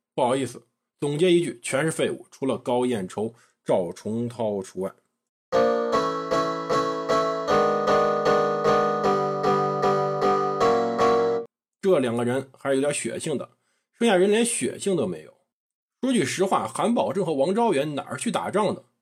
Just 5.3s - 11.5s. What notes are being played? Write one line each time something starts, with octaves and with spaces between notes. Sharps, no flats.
F3 A#3 D4
E3 A3 C#4 E4
E3 A3 C#4 E4
E3 A3 C#4 E4
E3 A3 C#4 E4
D#3 G#3 B3 D4
D#3 G#3 B3 D4
D#3 G#3 B3 D4
D#3 G#3 B3 D4
D3 G3 B3
D3 G3 B3
D3 G3 B3
D3 G3 B3
A#2 F#3 A#3 C#4 E4
A#2 F#3 A#3 C#4 E4